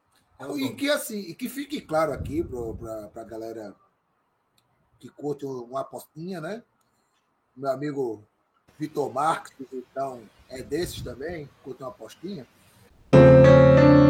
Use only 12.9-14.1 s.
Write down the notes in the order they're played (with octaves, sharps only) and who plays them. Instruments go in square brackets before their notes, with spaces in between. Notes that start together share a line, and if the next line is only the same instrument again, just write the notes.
[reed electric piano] E2 C#3 F3 A3 [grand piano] C4
[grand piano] C#4
D4